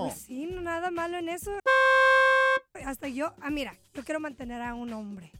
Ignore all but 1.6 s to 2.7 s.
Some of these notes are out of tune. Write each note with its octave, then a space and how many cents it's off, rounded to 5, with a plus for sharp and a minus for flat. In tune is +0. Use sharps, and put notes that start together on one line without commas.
C5 +15 C#6 +0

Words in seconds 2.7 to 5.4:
Hasta yo, ah, mira, yo quiero mantener a un hombre.